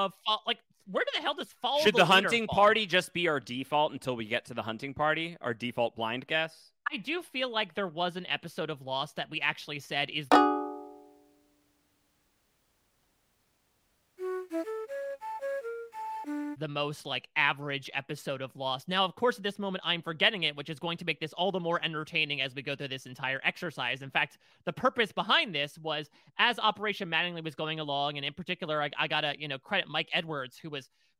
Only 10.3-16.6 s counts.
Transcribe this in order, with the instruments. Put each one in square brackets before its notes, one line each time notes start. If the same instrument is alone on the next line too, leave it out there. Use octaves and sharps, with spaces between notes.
[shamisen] D4 F#4 G#4
[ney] F#4
E4
A4
C#5
A5
C#5
A#4
A5
D4